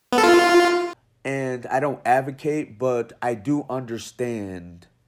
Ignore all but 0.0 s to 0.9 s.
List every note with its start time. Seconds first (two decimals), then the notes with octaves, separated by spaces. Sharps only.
0.13 B3
0.18 A4
0.23 F4